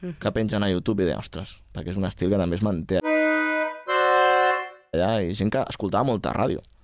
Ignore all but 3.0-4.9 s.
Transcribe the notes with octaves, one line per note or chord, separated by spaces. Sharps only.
D#4 B4
F#4 C5 D5 C6 E6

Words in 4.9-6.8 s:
allà i gent que escoltava molta ràdio.